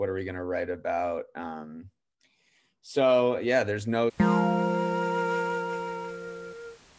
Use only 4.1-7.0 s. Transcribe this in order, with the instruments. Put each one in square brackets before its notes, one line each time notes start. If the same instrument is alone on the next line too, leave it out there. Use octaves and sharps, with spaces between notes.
[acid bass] F3 [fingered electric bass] G#3 [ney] A#4 [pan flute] A#5